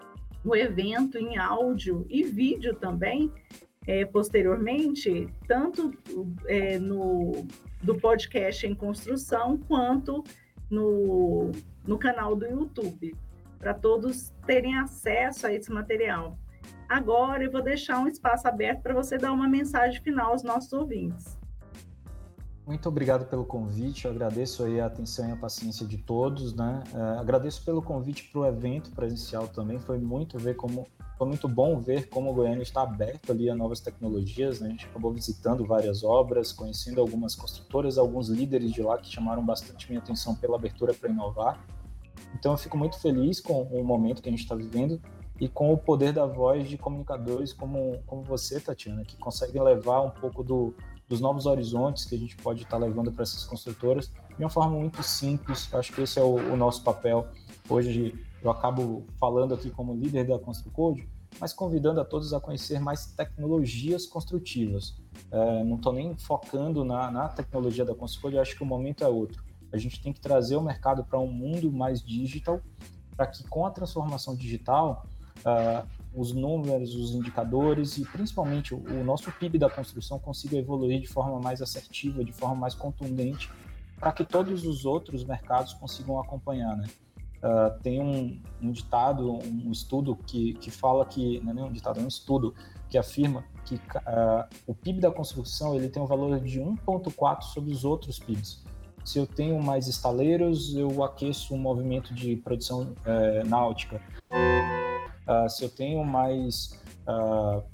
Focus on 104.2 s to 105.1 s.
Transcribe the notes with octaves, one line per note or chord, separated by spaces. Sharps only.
E2 B3 F#4 B4 C5 A5
B4